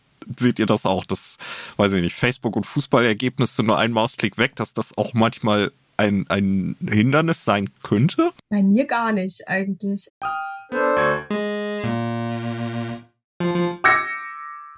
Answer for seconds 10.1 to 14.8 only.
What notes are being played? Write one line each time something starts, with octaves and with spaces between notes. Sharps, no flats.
G5 D#6 F6
B3 D4 A4 C5
D2 C#6 G#6
G#3
A#2
F3
F3
D6 E6 G6 G#6 A#6 C#7